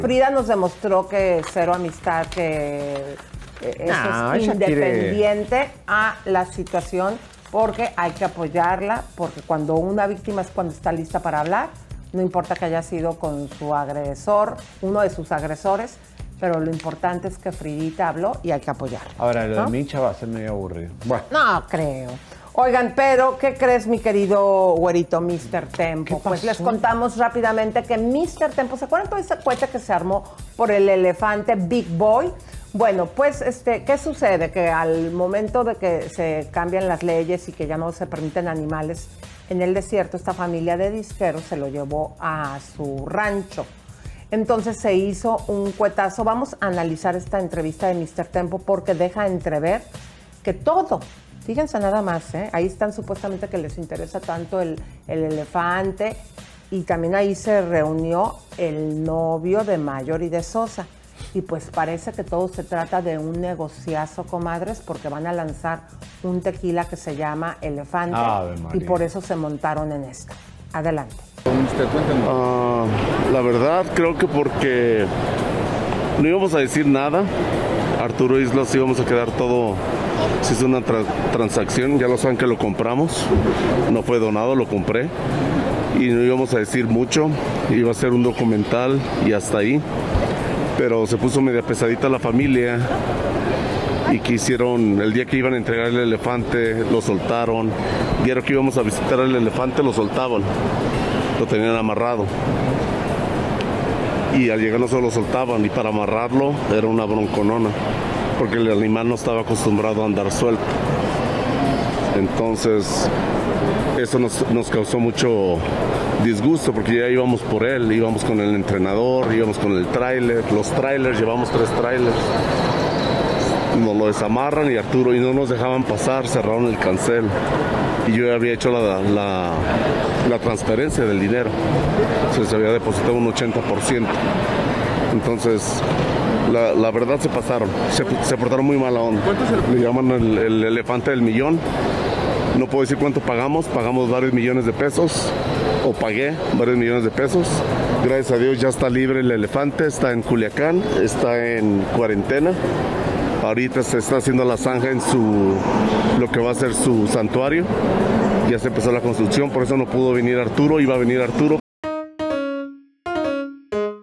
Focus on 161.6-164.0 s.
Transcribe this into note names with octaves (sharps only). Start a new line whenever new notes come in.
D#4
D#4
C#4
F4
D#4
C#4
G#3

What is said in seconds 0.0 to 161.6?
Que Frida nos demostró que cero amistad, que eh, eso es quiere- independiente a la situación, porque hay que apoyarla, porque cuando una víctima es cuando está lista para hablar, no importa que haya sido con su agresor, uno de sus agresores, pero lo importante es que Fridita habló y hay que apoyarla. Ahora, lo ¿no? de Micha va a ser medio aburrido. Bueno, No creo. Oigan, pero ¿qué crees, mi querido güerito Mr. Tempo? ¿Qué Pues les contamos rápidamente que Mr. Tempo, ¿se acuerdan todo ese cohete que se armó por el elefante Big Boy? Bueno, pues, este, ¿qué sucede? Que al momento de que se cambian las leyes y que ya no se permiten animales en el desierto, esta familia de disqueros se lo llevó a su rancho. Entonces se hizo un cuetazo. Vamos a analizar esta entrevista de Mr. Tempo porque deja entrever que todo, Fíjense nada más, ¿eh? ahí están supuestamente que les interesa tanto el, el elefante y también ahí se reunió el novio de Mayor y de Sosa. Y pues parece que todo se trata de un negociazo, comadres, porque van a lanzar un tequila que se llama Elefante y por eso se montaron en esta. Adelante. Ah, la verdad, creo que porque no íbamos a decir nada. Arturo Islas íbamos a quedar todo. Se hizo una tra- transacción, ya lo saben que lo compramos. No fue donado, lo compré. Y no íbamos a decir mucho. Iba a ser un documental y hasta ahí. Pero se puso media pesadita la familia. Y quisieron, el día que iban a entregar el elefante, lo soltaron. Vieron que íbamos a visitar el elefante, lo soltaban lo tenían amarrado. Y al llegar no se lo soltaban y para amarrarlo era una bronconona, porque el animal no estaba acostumbrado a andar suelto. Entonces, eso nos, causó mucho disgusto porque ya íbamos por él, íbamos con el entrenador, íbamos con el tráiler, los trailers, llevamos tres trailers. Nos lo desamarran y Arturo y no nos dejaban pasar, cerraron el cancel. Y yo había hecho la, la transferencia del dinero. Se se había depositado un 80%. Entonces, la, la verdad se pasaron, se, se portaron muy mala onda. Le llaman el, el elefante del millón. No puedo decir cuánto pagamos, pagamos varios millones de pesos, o pagué varios millones de pesos. Gracias a Dios ya está libre el elefante, está en Culiacán, está en cuarentena. Ahorita se está haciendo la zanja en su, lo que va a ser su santuario. Ya se empezó la construcción, por eso no pudo venir Arturo, iba a venir Arturo,